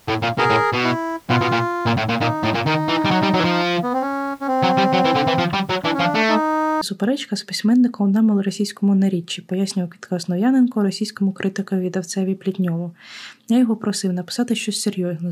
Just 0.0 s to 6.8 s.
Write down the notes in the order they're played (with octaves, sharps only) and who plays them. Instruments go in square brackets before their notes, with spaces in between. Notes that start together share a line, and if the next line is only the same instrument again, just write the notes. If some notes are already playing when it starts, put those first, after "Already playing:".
[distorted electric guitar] A2
A#2
[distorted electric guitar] B2 [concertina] G#4 A#4
[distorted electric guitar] A2
B2
[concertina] E4
[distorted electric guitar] B2 [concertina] F4
[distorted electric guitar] B2
A#2
A#2
A2
A#2
[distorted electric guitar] A#2 [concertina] D#4
[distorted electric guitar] A2
A#2
[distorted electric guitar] D#3 [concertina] D#4
[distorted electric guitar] E3
G3
F#3
G3
F#3
E3
F3
[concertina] B3
C4
C#4
C#4
C4
[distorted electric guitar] F#3
G3
F#3
E3
D3
E3
F3
G3
F#3
[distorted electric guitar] E3 [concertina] D4
[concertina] C#4
[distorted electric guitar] F3
[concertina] D4
[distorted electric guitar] A3
[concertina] D#4